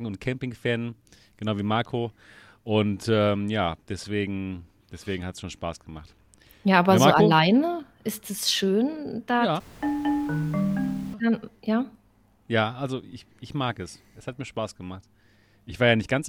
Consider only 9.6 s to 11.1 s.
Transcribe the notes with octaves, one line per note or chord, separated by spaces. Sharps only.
D4
D4
D#3
G3
C4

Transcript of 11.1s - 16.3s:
dran, ja. Ja, also ich, ich mag es. Es hat mir Spaß gemacht. Ich war ja nicht ganz